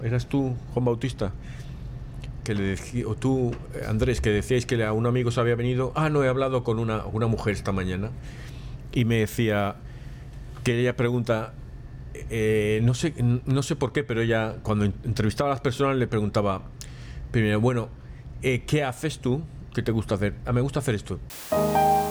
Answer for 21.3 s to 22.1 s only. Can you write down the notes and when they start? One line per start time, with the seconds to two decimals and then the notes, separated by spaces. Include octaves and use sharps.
21.52 D#2 D#3 G#3 D#5
21.75 G5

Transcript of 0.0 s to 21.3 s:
¿Eras tú, Juan Bautista? Que le o tú, Andrés, que decíais que a un amigo se había venido. Ah, no, he hablado con una, una mujer esta mañana y me decía que ella pregunta, eh, no, sé, no sé por qué, pero ella cuando entrevistaba a las personas le preguntaba, primero, bueno, eh, ¿qué haces tú? ¿Qué te gusta hacer? Ah, me gusta hacer esto.